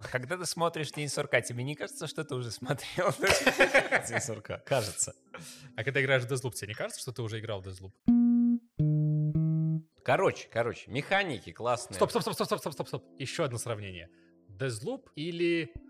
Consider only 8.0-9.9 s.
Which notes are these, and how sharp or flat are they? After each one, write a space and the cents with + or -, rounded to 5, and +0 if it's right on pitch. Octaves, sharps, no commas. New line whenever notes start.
A#3 +40
D#3 -45
D#3 +40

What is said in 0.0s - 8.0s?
А когда ты смотришь День сурка, тебе не кажется, что ты уже смотрел? День сурка, кажется. А когда играешь в Deathloop, тебе не кажется, что ты уже играл в Deathloop?